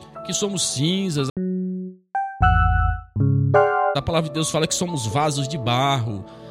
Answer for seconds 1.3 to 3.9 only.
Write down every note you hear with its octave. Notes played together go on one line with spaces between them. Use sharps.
F#3
G5
G#1 E2 F#5 E6 F#6
G#2 C#3
G#4 D5 F#5 G5 C6 F6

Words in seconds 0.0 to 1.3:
que somos cinzas.